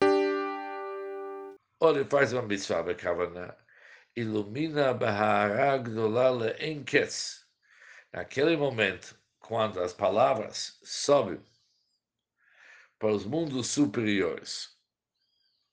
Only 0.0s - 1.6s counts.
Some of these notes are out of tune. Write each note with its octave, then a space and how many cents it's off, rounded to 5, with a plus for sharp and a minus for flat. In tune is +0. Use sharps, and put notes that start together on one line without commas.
D4 +0 G4 +0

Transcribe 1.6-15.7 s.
Ou ele faz uma mitzvah, a kavaná, ilumina bahara gdola leenketz. Naquele momento, quando as palavras sobem para os mundos superiores,